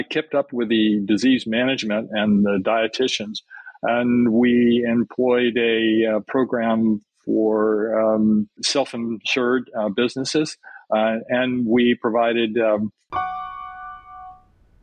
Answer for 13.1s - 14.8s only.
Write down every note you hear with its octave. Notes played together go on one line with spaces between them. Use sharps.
F#5 C#6 D6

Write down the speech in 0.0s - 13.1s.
kept up with the disease management and the dietitians, and we employed a, uh, program for um, self-insured uh, businesses uh, and we provided um,